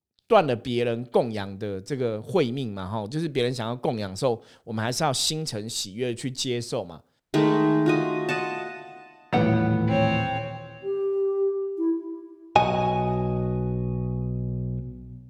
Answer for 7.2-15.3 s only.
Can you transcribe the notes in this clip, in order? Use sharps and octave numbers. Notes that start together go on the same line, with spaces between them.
D#3 G#3 A3
F4 F#4 D#5
D#5 F#5 A5
D#1 A2 E3 B3 G4 F#5
C4 C#5
G4
E4
B1 F#4 D#5 G#5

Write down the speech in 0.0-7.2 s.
断了别人供养的这个慧命嘛，哈，就是别人想要供养时候，我们还是要心诚喜悦去接受嘛。